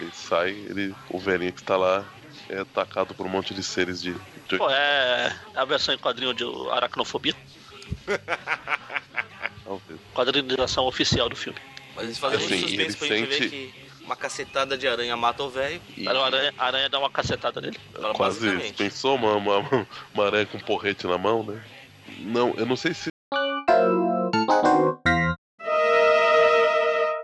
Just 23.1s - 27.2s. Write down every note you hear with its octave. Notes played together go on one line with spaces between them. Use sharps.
C#4 D6 F#6
F#3 A#3 E4 F4 C5 E6
A2 A5 F6 C#7
C4 D#4 G#4 F#5
D#3 B3 C4 D4 F#4 C5
E2 C5 F5 A#6 B6
A#4 D#5 E5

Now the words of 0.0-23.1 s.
ele sai, ele, o velhinho que está lá é atacado por um monte de seres de. de- Pô, é a versão em quadrinho de aracnofobia. Quadrinização oficial do filme. Mas eles fazem Assim, muito suspense ele pra gente ver sente- que uma cacetada de aranha mata o velho. E o aranha, a aranha dá uma cacetada nele. quase basicamente. pensou uma, uma, uma aranha com um porrete na mão, né? Não, eu não sei se.